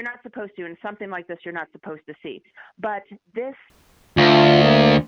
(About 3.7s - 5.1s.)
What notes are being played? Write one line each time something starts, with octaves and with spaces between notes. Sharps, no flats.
D2 F4
A#3